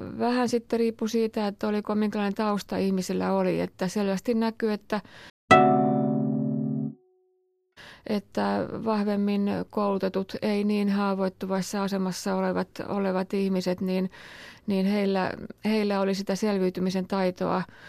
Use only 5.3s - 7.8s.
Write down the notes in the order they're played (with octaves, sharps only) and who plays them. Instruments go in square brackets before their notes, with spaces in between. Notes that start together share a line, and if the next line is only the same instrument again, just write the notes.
[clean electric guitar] D2 C3 D5 [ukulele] F#4 [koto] E5